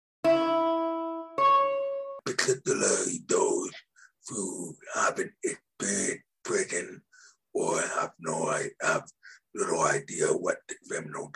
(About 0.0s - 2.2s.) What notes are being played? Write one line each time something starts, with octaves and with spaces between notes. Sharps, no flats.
E4
C#5